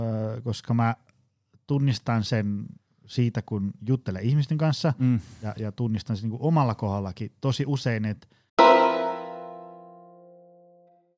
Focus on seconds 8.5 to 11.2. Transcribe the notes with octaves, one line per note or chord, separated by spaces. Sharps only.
F3 C4 E4 A#4 B4